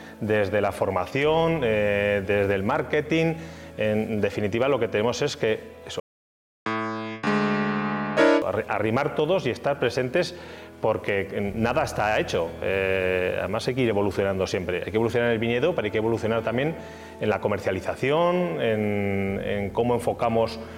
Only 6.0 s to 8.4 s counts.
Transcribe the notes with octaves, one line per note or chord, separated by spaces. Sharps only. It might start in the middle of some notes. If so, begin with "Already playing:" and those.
A2
D2 G#3
D4 E4 A#4 C#5 D#5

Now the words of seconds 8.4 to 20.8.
arrimar todos y estar presentes porque nada está hecho. Eh, además hay que ir evolucionando siempre. Hay que evolucionar en el viñedo, pero hay que evolucionar también en la comercialización, en cómo enfocamos